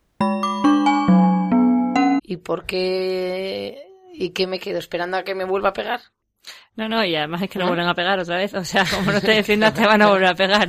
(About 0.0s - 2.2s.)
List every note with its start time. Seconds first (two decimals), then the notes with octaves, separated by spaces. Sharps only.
0.21 G#3 B5
0.43 D6
0.64 D4 C#6
0.86 G#5
1.08 F#3
1.52 B3
1.96 C#4 F#5